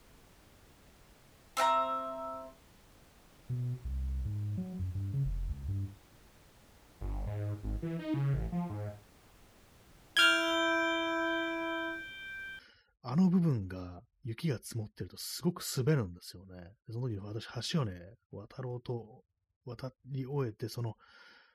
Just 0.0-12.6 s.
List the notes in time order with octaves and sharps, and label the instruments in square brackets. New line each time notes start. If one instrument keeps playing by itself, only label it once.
[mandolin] C4 E5 G5 A#5
[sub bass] B2
C2
G#2
F#3
F#2
G2
C#3
F1
C#2
G2
[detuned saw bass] G1
G#2
G#1
E3
D#4
C#3
A1
F3
G#2
[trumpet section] E4 [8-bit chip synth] F6 G#6 [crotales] G6 D7 G7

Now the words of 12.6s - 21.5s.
あの部分が、雪が積もってるとすごく滑るんですよね。その時私、橋をね、渡ろうと、渡り終えて、その、